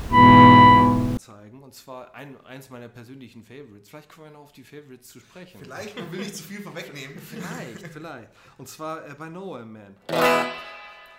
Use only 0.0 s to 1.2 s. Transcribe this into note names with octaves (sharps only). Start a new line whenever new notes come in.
G#2 B2 E3 B5